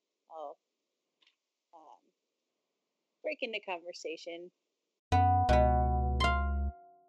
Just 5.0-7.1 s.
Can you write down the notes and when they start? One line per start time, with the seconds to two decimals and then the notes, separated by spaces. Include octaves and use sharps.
5.12 F#2 B3
5.49 C#2 B2 B3
6.20 F5 C6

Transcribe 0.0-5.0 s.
I'll um break into conversation.